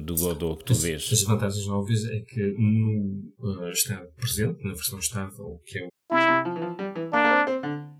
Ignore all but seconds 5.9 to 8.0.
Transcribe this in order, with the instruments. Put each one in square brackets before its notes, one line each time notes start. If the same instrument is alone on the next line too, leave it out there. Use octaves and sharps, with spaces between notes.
[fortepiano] C3 [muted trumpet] E4
[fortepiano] C3
F3
E3
F3
G3
E3
[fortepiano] A#3 [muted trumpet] D4
[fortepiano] A#3
C4
C4
D3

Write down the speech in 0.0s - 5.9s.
do Godot que tu as, vês? As desvantagens óbvias é que no uh, estado presente, na versão estável, que é o